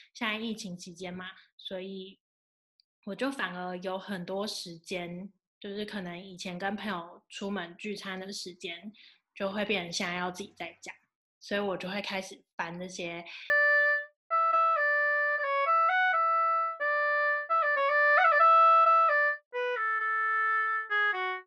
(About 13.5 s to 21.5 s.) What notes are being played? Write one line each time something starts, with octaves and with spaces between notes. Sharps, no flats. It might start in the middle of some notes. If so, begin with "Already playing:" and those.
Already playing: D5
E5
E5
D5
D5
C#5
E5
F#5
E5
D5
E5
D5
C#5
D5
F#5
E5
D5
E5
E5
D5
B4
A4
A4
G#4
F#4